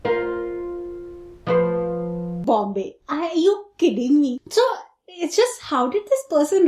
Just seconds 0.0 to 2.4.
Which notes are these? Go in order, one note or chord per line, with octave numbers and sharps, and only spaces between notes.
F4 A#4 C5
F3 B4 C5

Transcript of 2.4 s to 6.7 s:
Bombay. Are you kidding me? So it's just how did this person